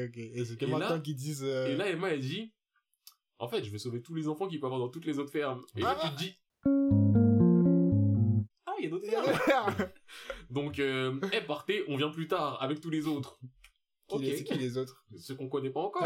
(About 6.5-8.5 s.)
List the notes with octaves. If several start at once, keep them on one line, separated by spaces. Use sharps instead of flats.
C#4
G#2
A#3
F3
C#4
G#2
A#2